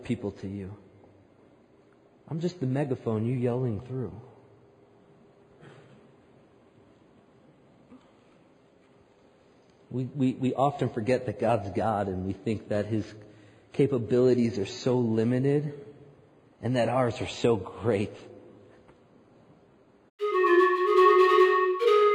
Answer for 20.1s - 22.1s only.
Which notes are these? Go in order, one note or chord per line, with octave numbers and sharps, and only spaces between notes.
G#4
F#4
F4
F#4
F#4
G#4
F#4
G#4
F#4
G#4
F#4
A#4
G#4